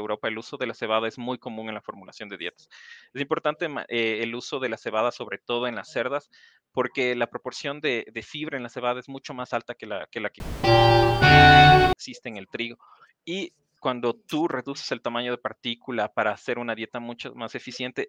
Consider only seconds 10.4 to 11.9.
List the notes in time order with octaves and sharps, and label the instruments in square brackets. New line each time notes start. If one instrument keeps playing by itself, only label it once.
[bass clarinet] A#2 [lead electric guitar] G4
[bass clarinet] F2 [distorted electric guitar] D3 [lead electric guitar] F#4 [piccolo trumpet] F#5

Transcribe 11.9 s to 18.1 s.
existe en el trigo. Y cuando tú reduces el tamaño de partícula para hacer una dieta mucho más eficiente,